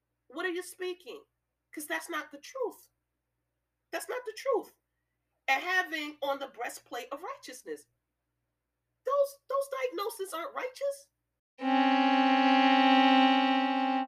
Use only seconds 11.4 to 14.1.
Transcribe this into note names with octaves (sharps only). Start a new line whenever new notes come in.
C4 C#4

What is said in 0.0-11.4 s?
What are you speaking? Because that's not the truth. That's not the truth. and having on the breastplate of righteousness. Those those diagnoses aren't righteous.